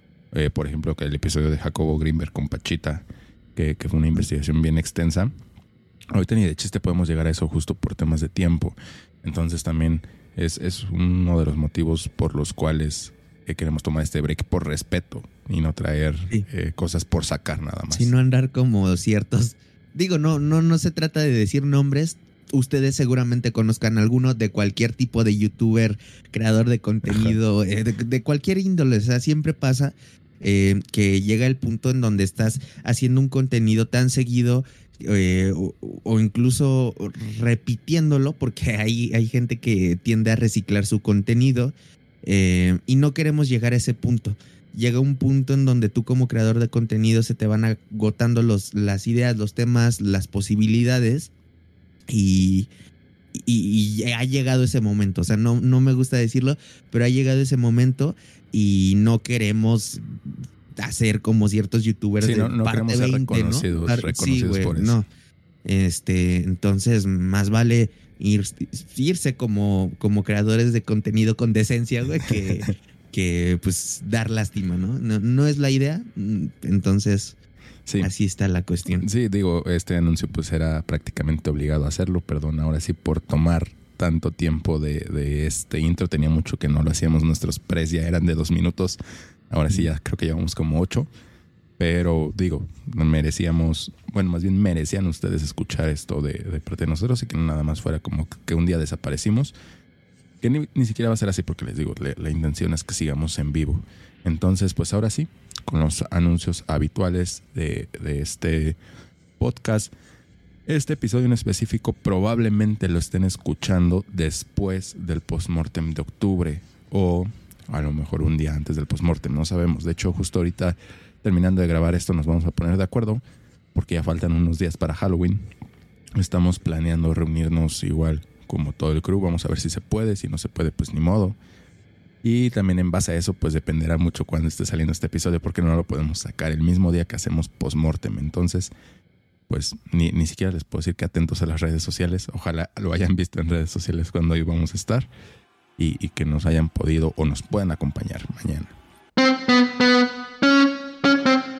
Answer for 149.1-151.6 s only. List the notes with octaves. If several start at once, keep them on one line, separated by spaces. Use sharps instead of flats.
C4
B3
B3
C#4
C#4
C4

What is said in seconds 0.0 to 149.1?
Eh, por ejemplo, que el episodio de Jacobo Greenberg con Pachita, que, que fue una investigación bien extensa. Ahorita ni de chiste podemos llegar a eso justo por temas de tiempo. Entonces también es, es uno de los motivos por los cuales eh, queremos tomar este break por respeto y no traer Sí. eh, cosas por sacar nada más. Sino andar como ciertos. Digo, no, no, no se trata de decir nombres. Ustedes seguramente conozcan alguno de cualquier tipo de youtuber, creador de contenido, eh, de, de cualquier índole. O sea, siempre pasa eh, que llega el punto en donde estás haciendo un contenido tan seguido eh, o, o incluso repitiéndolo, porque hay, hay gente que tiende a reciclar su contenido y no queremos llegar a ese punto llega un punto en donde tú como creador de contenido se te van agotando los, las ideas, los temas, las posibilidades y, y- y ha llegado ese momento. O sea, no, no me gusta decirlo, pero ha llegado ese momento y no queremos hacer como ciertos youtubers Sí, de no- no parte queremos ser 20, ¿no? reconocidos- por eso. No. Este, entonces, más vale ir- irse como, como creadores de contenido con decencia, güey, que, que pues dar lástima, ¿no? ¿no? no es la idea. mm, Entonces, Sí. así está la cuestión. Sí, digo, este anuncio pues era prácticamente obligado a hacerlo, perdón, ahora sí por tomar tanto tiempo de, de este intro, tenía mucho que no lo hacíamos, nuestros pres ya eran de dos minutos, ahora sí ya creo que llevamos como ocho, pero digo, merecíamos, bueno, más bien merecían ustedes escuchar esto de, de parte de nosotros y que nada más fuera como que un día desaparecimos, que ni, ni siquiera va a ser así porque les digo, la intención es que sigamos en vivo. Entonces, pues ahora sí, con los anuncios habituales de, de este podcast. Este episodio en específico probablemente lo estén escuchando después del postmortem de octubre o a lo mejor un día antes del postmortem, no sabemos. De hecho, justo ahorita terminando de grabar esto nos vamos a poner de acuerdo porque ya faltan unos días para Halloween. Estamos planeando reunirnos igual como todo el crew. Vamos a ver si se puede. Si no se puede, pues ni modo. Y también en base a eso, pues dependerá mucho cuando esté saliendo este episodio, porque no lo podemos sacar el mismo día que hacemos post-mortem. Entonces, pues ni, ni siquiera les puedo decir que atentos a las redes sociales. Ojalá lo hayan visto en redes sociales cuando hoy vamos a estar y, y que nos hayan podido o nos puedan acompañar mañana.